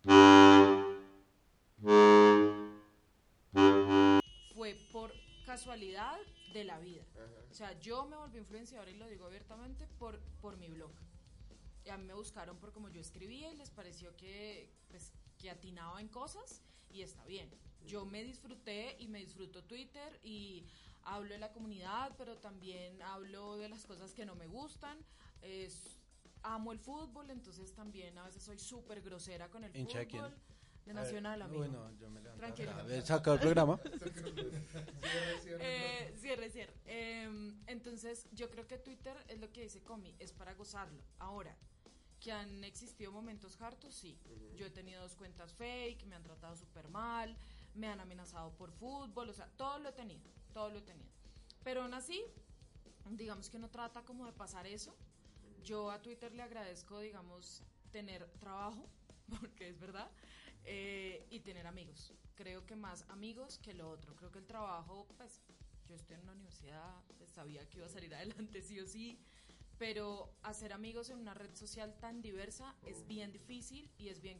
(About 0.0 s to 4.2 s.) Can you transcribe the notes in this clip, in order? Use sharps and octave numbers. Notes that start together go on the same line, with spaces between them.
G2
G#2
G2
G2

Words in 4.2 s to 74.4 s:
fue por casualidad de la vida. O sea, yo me volví influenciadora y lo digo abiertamente por, por mi blog. Y a mí me buscaron por como yo escribía y les pareció que, pues, que atinaba en cosas y está bien. Yo me disfruté y me disfruto Twitter y hablo de la comunidad, pero también hablo de las cosas que no me gustan. Es, amo el fútbol, entonces también a veces soy súper grosera con el ¿Hincha de quién? fútbol. De Nacional, amigo. Bueno, yo me levanto. Tranquilo. acá. He sacado el programa. Eh, cierre, cierre. Eh, entonces, yo creo que Twitter es lo que dice Comi, es para gozarlo. Ahora, que han existido momentos hartos, sí. Yo he tenido dos cuentas fake, me han tratado súper mal, me han amenazado por fútbol, o sea, todo lo he tenido, todo lo he tenido. Pero aún así, digamos que no trata como de pasar eso. Yo a Twitter le agradezco, digamos, tener trabajo, porque es verdad, eh, y tener amigos. creo que más amigos que lo otro. Creo que el trabajo, pues, yo estoy en una universidad, pues, sabía que iba a salir adelante sí o sí, pero hacer amigos en una red social tan diversa es bien difícil y es bien